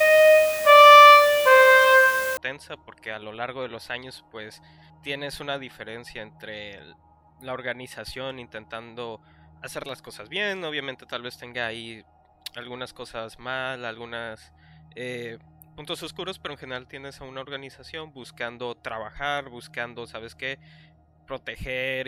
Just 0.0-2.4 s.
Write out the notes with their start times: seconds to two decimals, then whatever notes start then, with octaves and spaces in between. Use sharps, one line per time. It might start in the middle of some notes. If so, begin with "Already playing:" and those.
Already playing: D#5
0.66 D5
1.46 C5